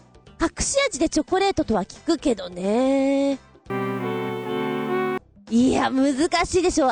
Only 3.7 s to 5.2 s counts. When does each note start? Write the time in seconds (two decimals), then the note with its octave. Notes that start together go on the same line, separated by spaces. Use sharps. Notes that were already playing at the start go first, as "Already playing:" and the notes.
Already playing: B2 G3 C4 G4
4.01 F#4 A4
4.44 D3 A3 C4 F#4 A4
4.88 F#4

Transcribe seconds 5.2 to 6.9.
いや、難しいでしょ。